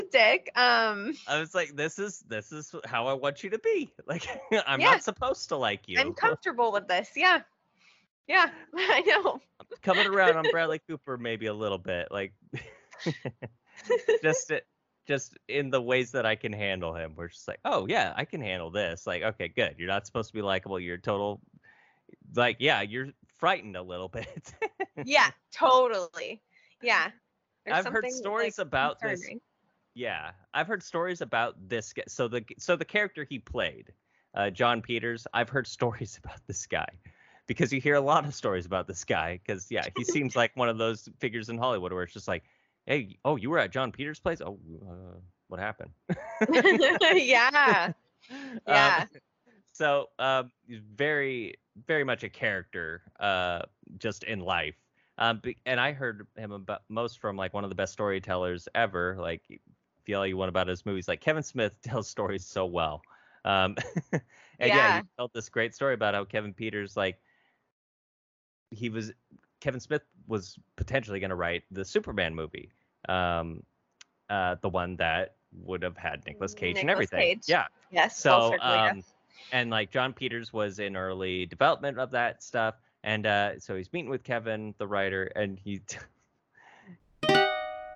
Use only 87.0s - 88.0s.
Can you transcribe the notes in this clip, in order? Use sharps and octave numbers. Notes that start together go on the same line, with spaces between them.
D#5
G4
F#5